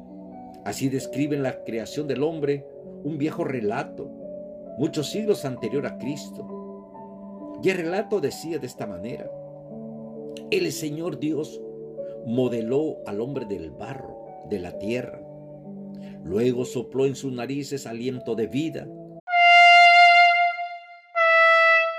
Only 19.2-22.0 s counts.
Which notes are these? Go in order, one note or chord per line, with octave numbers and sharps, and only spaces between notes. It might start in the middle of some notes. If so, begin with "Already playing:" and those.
F5
E5